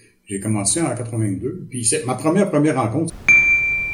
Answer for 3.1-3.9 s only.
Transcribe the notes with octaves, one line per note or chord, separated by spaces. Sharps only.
D7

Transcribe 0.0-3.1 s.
J'ai commencé en 82. Puis ma première première rencontre,